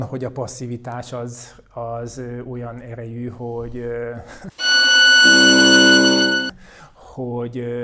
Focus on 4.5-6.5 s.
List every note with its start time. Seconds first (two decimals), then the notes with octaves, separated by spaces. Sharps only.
4.62 F#6
5.24 C2